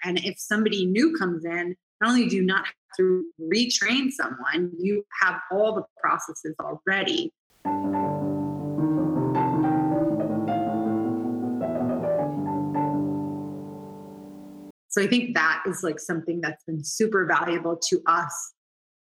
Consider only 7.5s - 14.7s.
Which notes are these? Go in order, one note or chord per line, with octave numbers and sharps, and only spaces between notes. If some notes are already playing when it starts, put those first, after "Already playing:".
G2 A5
G2
A5
D3
G2
D3
D3
D#3
F2
C3
F2 A5
D#3
G5
D#3
E3 D5
A2
D#5
A2
A2 F5
A2
A2
B2
B2
B2
E2 E5
D#5
B2
D#5
E2 D5
D3 G#5
G2
A5
D3
D3 A5
G2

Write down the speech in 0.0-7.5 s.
And if somebody new comes in, not only do you not have to retrain someone, you have all the processes already.